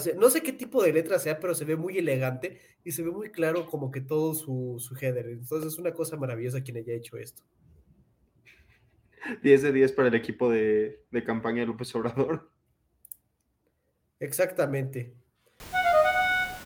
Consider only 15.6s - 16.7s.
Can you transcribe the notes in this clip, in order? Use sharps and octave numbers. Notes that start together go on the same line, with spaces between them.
F#5
F5
D#5
F#5
F#5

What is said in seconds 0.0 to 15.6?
no sé qué tipo de letra sea, pero se ve muy elegante y se ve muy claro como que todo su, su header. Entonces es una cosa maravillosa quien haya hecho esto. 10 de 10 para el equipo de, de campaña de López Obrador. Exactamente.